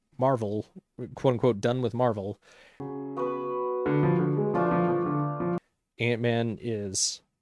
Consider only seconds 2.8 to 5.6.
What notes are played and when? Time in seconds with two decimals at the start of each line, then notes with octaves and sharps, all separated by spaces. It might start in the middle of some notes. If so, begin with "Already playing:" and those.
Already playing: C#3 F#3 F#4
3.17 B3 F#4 B4
3.86 D3
4.03 F3
4.19 D3
4.37 G#3
4.54 F3 A3 D4 F4
4.71 F3
4.88 F3
5.06 D3
5.40 F3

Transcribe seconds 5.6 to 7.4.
Ant Man is